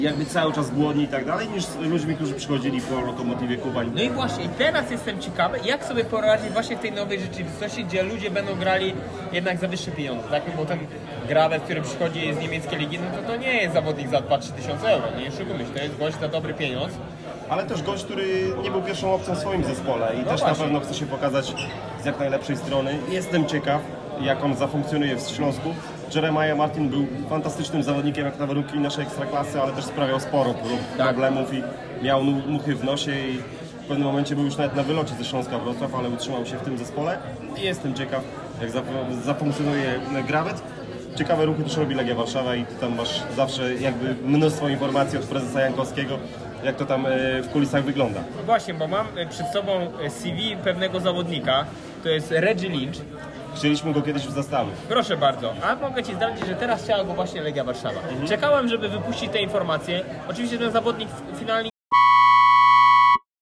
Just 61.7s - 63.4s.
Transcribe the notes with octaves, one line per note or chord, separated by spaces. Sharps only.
B5 C#6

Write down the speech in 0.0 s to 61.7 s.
jakby cały czas głodni i tak dalej, niż z ludźmi, którzy przychodzili po lokomotywie Kubań. No i właśnie, i teraz jestem ciekawy, jak sobie poradzić właśnie w tej nowej rzeczywistości, gdzie ludzie będą grali jednak za wyższe pieniądze, tak? Bo ten grawec, który przychodzi z niemieckiej ligi, no to to nie jest zawodnik za 2-3 tysiące euro, nie oszukujmy się, to jest gość za dobry pieniądz. Ale też gość, który nie był pierwszą opcją w swoim zespole i też na właśnie. pewno chce się pokazać z jak najlepszej strony. Jestem ciekaw, jak on zafunkcjonuje w Śląsku. Jeremiah Martin był fantastycznym zawodnikiem jak na warunki naszej ekstraklasy, ale też sprawiał sporo Tak. problemów i miał muchy w nosie i w pewnym momencie był już nawet na wylocie ze Śląska Wrocław, ale utrzymał się w tym zespole. I jestem ciekaw, jak zaf- zafunkcjonuje Grawet. Ciekawe ruchy też robi Legia Warszawa i tam masz zawsze jakby mnóstwo informacji od prezesa Jankowskiego, jak to tam e, w kulisach wygląda. No właśnie, bo mam e, przed sobą e, CV pewnego zawodnika, to jest Reggie Lynch, Chcieliśmy go kiedyś w zastawie. Proszę bardzo, a mogę Ci zdradzić, że teraz chciała go właśnie Legia Warszawa. Czekałem, żeby wypuścić te informacje. Oczywiście ten zawodnik finalnie